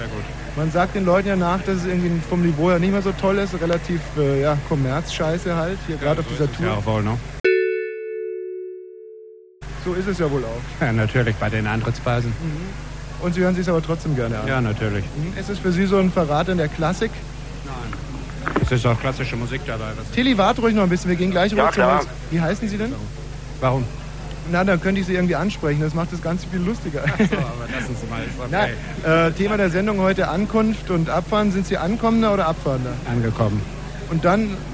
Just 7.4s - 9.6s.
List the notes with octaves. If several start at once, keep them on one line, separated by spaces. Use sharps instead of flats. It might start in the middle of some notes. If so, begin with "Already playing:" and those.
F#4 A4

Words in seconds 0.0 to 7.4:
sehr gut. Man sagt den Leuten ja nach, dass es irgendwie vom Niveau her nicht mehr so toll ist. Relativ, äh, ja, Kommerzscheiße halt. Hier gerade auf dieser Tour. Ja, auch wohl, ne?